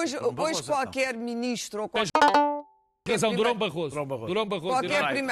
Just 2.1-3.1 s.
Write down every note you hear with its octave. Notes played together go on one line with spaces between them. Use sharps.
D#4
D4
G3
D4